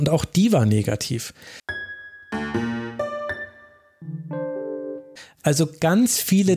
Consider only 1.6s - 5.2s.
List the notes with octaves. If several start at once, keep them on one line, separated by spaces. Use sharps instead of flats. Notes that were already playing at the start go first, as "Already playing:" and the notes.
G#6
D2
A#2
D5
A6
D3 E3
D4 C5
G4 A4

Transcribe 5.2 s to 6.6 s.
Also ganz viele